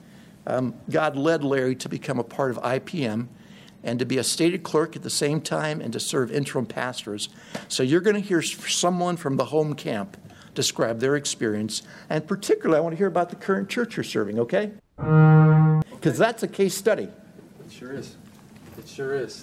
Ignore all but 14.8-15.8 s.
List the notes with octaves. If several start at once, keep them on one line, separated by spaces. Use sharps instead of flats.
D#3